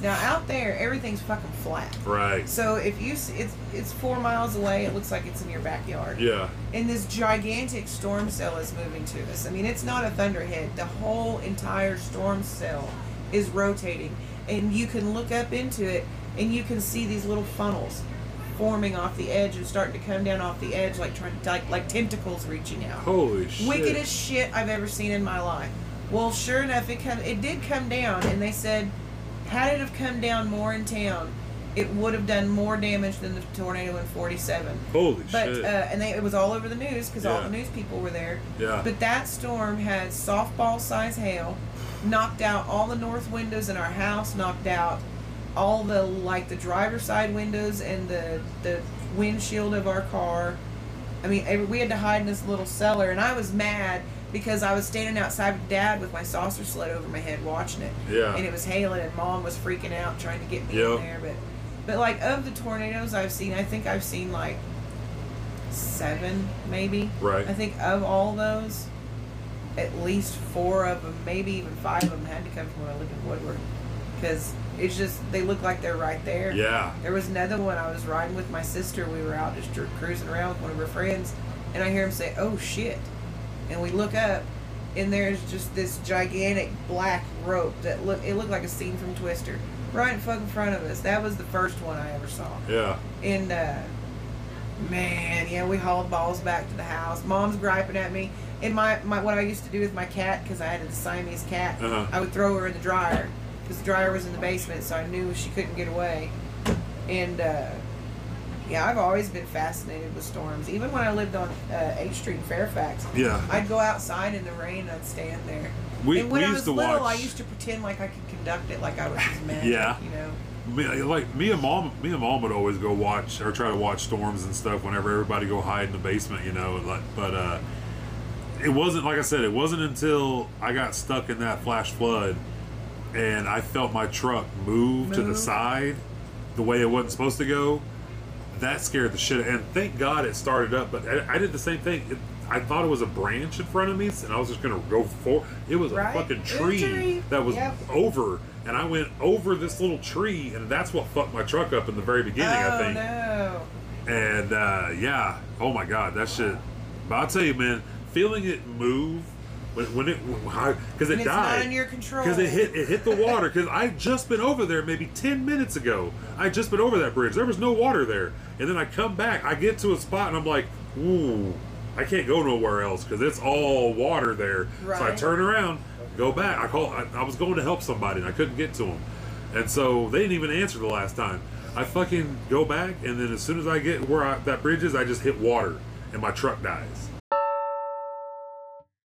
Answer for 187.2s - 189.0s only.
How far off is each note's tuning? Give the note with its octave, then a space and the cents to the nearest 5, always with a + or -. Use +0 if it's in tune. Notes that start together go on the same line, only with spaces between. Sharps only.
C#5 +40 A5 +25 E6 +0